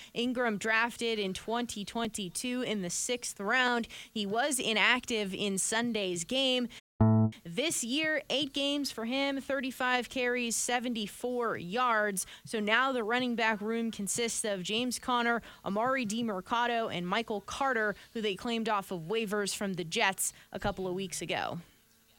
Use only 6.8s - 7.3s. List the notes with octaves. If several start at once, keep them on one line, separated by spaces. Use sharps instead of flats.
A2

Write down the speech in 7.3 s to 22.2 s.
This year, eight games for him, 35 carries, 74 yards. So now the running back room consists of James Conner, Emari Demercado and Michael Carter, who they claimed off of waivers from the Jets a couple of weeks ago.